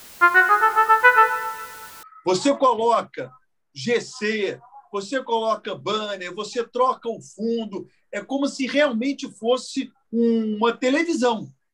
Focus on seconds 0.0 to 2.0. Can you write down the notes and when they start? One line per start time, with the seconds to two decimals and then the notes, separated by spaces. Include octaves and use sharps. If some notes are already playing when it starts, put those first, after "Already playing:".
0.22 F4
0.35 F#4
0.49 G#4
0.62 A4
0.76 A4
0.89 A4
1.04 B4
1.17 A4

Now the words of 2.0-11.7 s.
Você coloca GC, você coloca banner, você troca o fundo. É como se realmente fosse uma televisão,